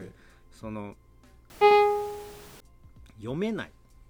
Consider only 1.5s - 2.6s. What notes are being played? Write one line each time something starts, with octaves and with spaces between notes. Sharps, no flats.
G#4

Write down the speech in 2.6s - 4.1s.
読めない、